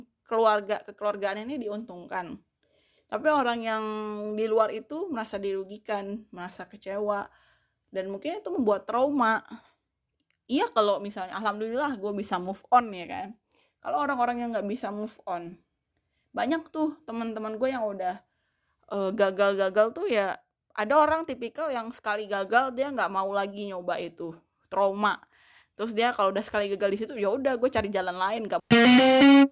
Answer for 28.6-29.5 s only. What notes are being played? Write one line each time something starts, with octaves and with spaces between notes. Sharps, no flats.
A#3
B3
C4
C#4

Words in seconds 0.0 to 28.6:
keluarga kekeluargaan ini diuntungkan tapi orang yang di luar itu merasa dirugikan merasa kecewa dan mungkin itu membuat trauma. Iya kalau misalnya alhamdulillah gue bisa move on ya kan? Kalau orang-orang yang nggak bisa move on banyak tuh teman-teman gue yang udah gagal gagal-gagal tuh ya ada orang tipikal yang sekali gagal dia nggak mau lagi nyoba itu trauma. Terus dia kalau udah sekali gagal di situ ya udah gue cari jalan lain gak